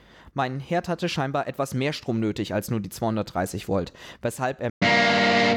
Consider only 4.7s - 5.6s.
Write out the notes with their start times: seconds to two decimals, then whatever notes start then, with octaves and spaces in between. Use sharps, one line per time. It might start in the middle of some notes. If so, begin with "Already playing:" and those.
4.82 G2 A#3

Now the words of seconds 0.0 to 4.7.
Mein Herd hatte scheinbar etwas mehr Strom nötig als nur die 230 Volt, weshalb er